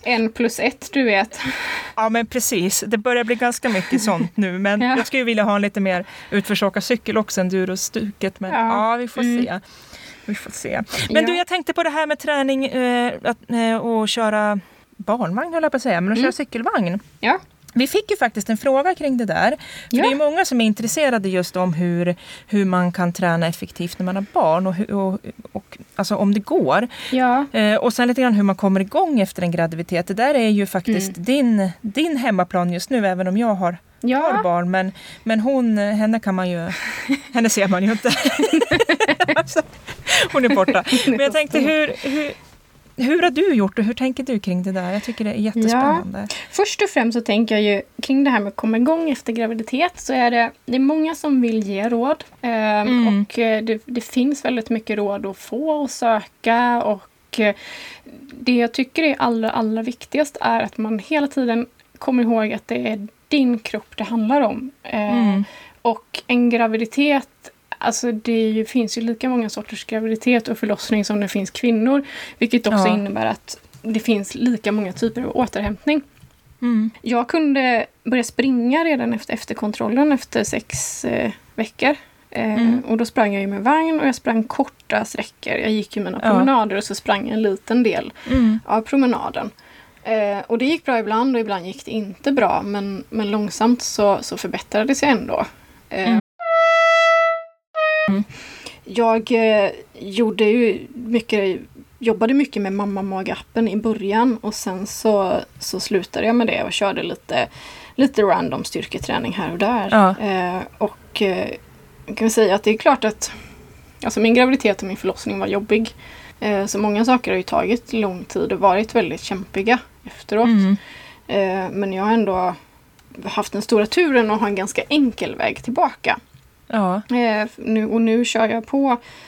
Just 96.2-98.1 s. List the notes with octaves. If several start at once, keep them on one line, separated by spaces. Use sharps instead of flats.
E5
D#5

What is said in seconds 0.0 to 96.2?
En plus ett, du vet. Ja, men precis. Det börjar bli ganska mycket sånt nu. Men Ja. jag skulle vilja ha en lite mer utförsåkarcykel också, enduro-stuket. Men Ja. ja, vi får Mm. se. Vi får se. Men Ja. du, jag tänkte på det här med träning eh, att, eh, och köra barnvagn, höll jag på att säga, men att Mm. köra cykelvagn. Ja. Vi fick ju faktiskt en fråga kring det där. För Ja. Det är många som är intresserade just om hur, hur man kan träna effektivt när man har barn och, hur- och, och alltså om det går. Ja. Eh, och sen lite grann hur man kommer igång efter en graviditet. Det där är ju faktiskt Mm. din, din hemmaplan just nu, även om jag har, har Ja. barn. Men, men hon, henne kan man ju, henne ser man ju inte. Hon är borta. Men jag tänkte, hur, hur, hur har du gjort och hur tänker du kring det där? Jag tycker det är jättespännande. Först och främst så tänker jag ju kring det här med att komma igång efter graviditet så är det, det är många som vill ge råd. Eh, Mm. Och eh, det, det finns väldigt mycket råd att få och söka. Och eh, det jag tycker är allra, allra viktigast är att man hela tiden kommer ihåg att det är din kropp det handlar om. Eh, Mm. Och en graviditet Alltså det ju, finns ju lika många sorters graviditet och förlossning som det finns kvinnor. Vilket också Ja. innebär att det finns lika många typer av återhämtning. Mm. Jag kunde börja springa redan efter efterkontrollen efter sex eh, veckor. Eh, Mm. Och då sprang jag ju med vagn och jag sprang korta sträckor. Jag gick ju mina Ja. promenader och så sprang jag en liten del Mm. av promenaden. Eh, och det gick bra ibland och ibland gick det inte bra. Men, men långsamt så, så förbättrades jag ändå.